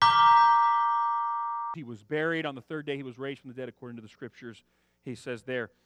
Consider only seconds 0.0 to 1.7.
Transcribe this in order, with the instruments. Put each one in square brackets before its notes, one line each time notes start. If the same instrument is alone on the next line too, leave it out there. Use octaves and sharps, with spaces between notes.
[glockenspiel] A#5 D6 F6 G6 B6 G7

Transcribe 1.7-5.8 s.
He was buried. On the third day, he was raised from the dead according to the scriptures, he says there.